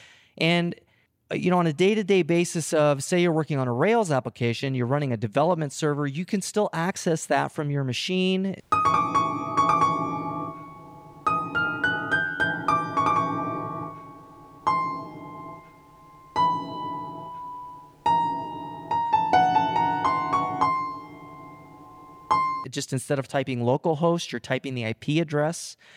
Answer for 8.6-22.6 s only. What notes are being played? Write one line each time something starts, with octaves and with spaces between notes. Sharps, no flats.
D#6
C#6
D6
C#6
C#6
D6
C#6
D#6
F6
F#6
G6
G6
D6
C#6
D6
C#6
C6
B5
A#5
A#5
A5
F#5
A5
A#5
C6
C#6
C6
C6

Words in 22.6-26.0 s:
Just instead of typing localhost, you're typing the IP address